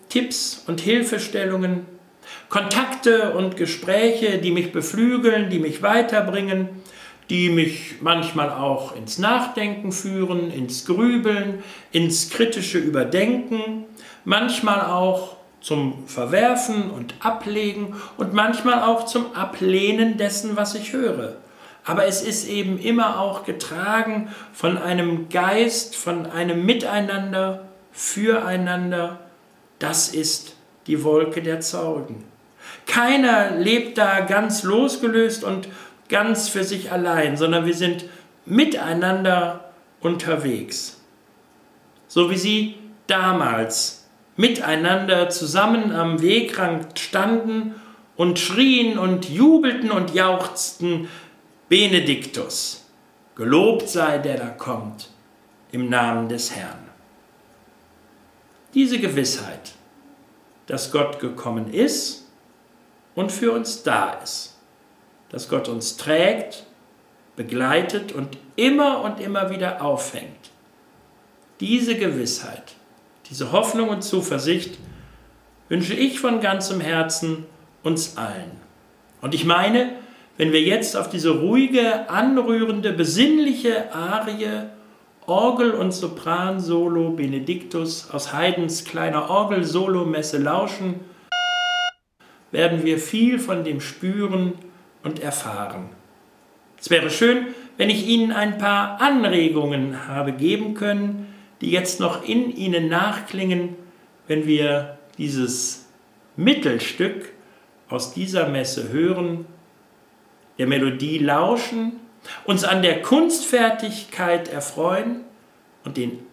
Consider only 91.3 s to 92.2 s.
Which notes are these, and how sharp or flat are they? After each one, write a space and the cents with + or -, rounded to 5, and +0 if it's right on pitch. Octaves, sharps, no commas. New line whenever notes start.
F5 +40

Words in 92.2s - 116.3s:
werden wir viel von dem spüren und erfahren. Es wäre schön, wenn ich Ihnen ein paar Anregungen habe geben können, die jetzt noch in Ihnen nachklingen, wenn wir dieses Mittelstück aus dieser Messe hören der Melodie lauschen, uns an der Kunstfertigkeit erfreuen und den